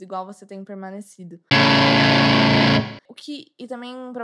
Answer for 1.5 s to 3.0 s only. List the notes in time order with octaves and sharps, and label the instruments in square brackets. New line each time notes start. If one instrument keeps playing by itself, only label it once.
[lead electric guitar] A2 C#3